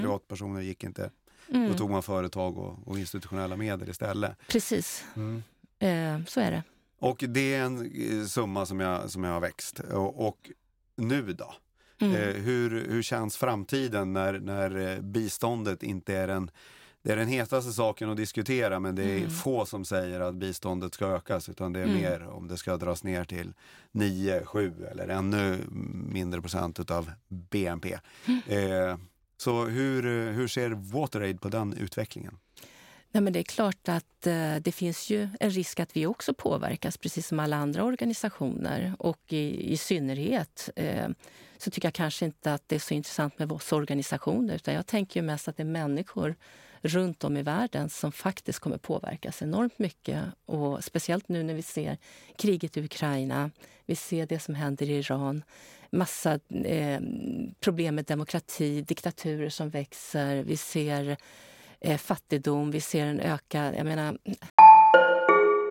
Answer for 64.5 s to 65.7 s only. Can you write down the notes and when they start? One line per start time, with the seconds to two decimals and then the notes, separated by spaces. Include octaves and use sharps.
64.59 A5
64.94 C5
65.29 G#4